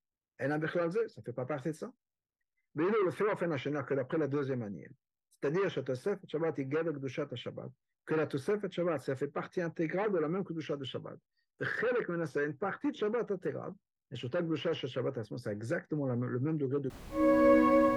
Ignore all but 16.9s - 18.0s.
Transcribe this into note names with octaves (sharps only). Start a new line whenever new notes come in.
B3 D#4 C#5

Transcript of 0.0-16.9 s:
Ça ne fait pas partie de ça. Mais il le fait en fin que d'après la deuxième manière, c'est-à-dire que Shabbat est Kedushat Shabbat, que la Tosefet Shabbat, ça fait partie intégrale de la même Kedushat de Shabbat. C'est une partie de Shabbat intégrale, Et Shota Gdusha chez Shabbat à ce moment, c'est exactement la- le même degré de